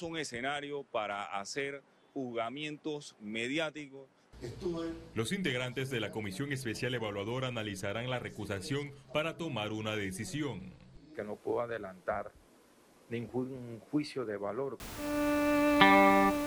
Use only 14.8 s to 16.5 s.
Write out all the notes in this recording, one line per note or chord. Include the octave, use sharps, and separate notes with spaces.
D4
G3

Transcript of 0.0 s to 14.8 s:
un escenario para hacer juzgamientos mediáticos. Los integrantes de la Comisión Especial Evaluadora analizarán la recusación para tomar una decisión. Que no puedo adelantar ningún juicio de valor